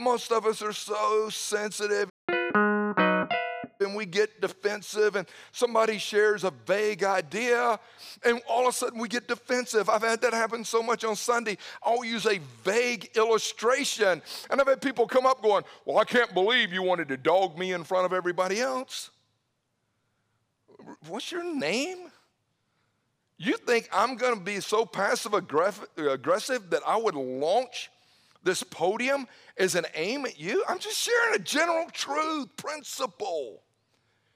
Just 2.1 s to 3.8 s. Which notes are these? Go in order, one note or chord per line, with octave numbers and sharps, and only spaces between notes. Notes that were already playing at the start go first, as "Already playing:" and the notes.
F4 B4
G#3
F#3 D#4 B4 D#5
B4 E5 F5